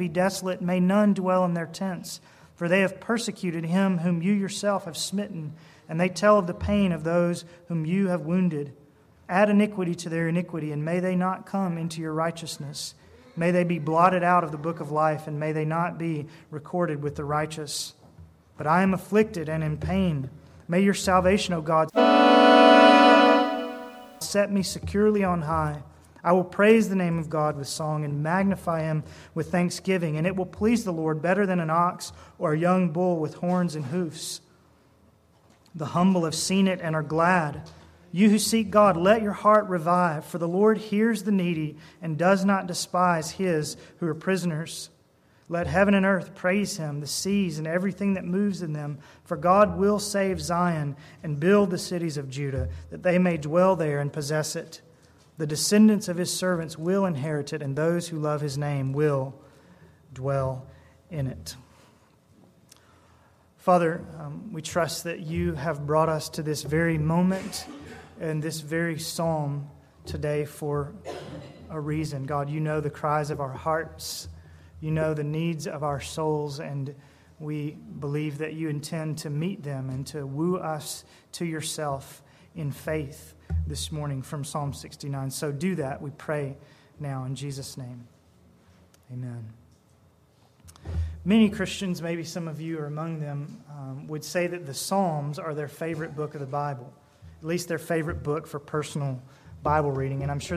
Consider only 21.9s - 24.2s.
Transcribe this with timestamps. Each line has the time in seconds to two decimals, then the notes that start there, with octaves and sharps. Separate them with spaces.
21.96 A3 B3 C#4 D4 B4 E5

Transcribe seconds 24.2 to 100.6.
set me securely on high. I will praise the name of God with song and magnify him with thanksgiving, and it will please the Lord better than an ox or a young bull with horns and hoofs. The humble have seen it and are glad. You who seek God, let your heart revive, for the Lord hears the needy and does not despise his who are prisoners. Let heaven and earth praise him, the seas and everything that moves in them. For God will save Zion and build the cities of Judah, that they may dwell there and possess it. The descendants of his servants will inherit it, and those who love his name will dwell in it. Father, um, we trust that you have brought us to this very moment and this very psalm today for a reason. God, you know the cries of our hearts. You know the needs of our souls, and we believe that you intend to meet them and to woo us to yourself in faith this morning from Psalm 69. So do that, we pray now in Jesus' name. Amen. Many Christians, maybe some of you are among them, um, would say that the Psalms are their favorite book of the Bible, at least their favorite book for personal Bible reading. And I'm sure